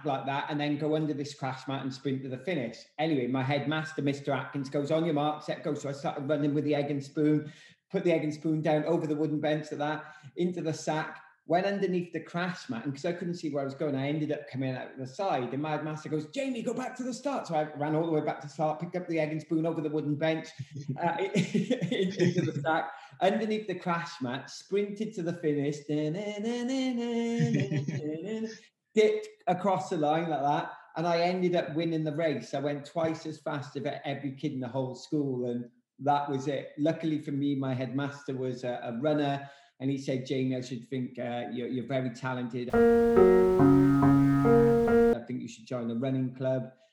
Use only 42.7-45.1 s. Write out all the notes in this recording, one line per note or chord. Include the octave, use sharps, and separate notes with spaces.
A#3
F#3
C#3
C#3
A#3
A#3